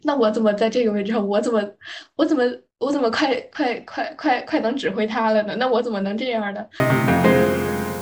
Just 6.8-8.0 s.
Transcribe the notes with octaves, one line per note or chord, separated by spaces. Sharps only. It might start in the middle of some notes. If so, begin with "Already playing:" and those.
Already playing: C3 D#5
C3
F2
G#3 C5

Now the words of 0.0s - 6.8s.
那我怎么在这个位置上？我怎么我怎么我怎么快快快快快能指挥他了呢？那我怎么能这样呢？